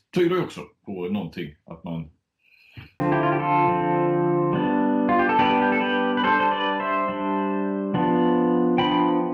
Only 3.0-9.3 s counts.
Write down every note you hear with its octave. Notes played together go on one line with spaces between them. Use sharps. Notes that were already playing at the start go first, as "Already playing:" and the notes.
Already playing: D3 F3 C4
E4 G4
F4
G4
F4 A4
D3 F3 C4
G3 B3 D4
F4
G4
A4
G3 B3 D4 G4 B4
G4
A4
G4 B4
B4
G3 D4 A4 C5
C5
B4 D5
C5 E5
G3 D4
F3 B3 D4
F3 B3 D4 G5 B5